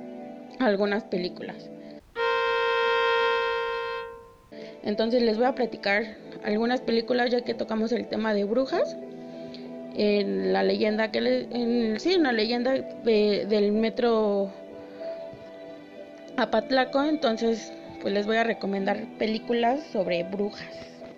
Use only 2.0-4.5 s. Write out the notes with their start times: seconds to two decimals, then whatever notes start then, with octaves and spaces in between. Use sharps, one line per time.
2.17 A#4 C5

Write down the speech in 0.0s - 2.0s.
algunas películas.